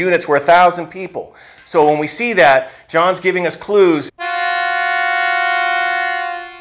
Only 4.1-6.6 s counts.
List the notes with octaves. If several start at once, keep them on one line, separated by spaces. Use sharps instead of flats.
F4 F#4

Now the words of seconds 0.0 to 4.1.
units were 1,000 people. So when we see that, John's giving us clues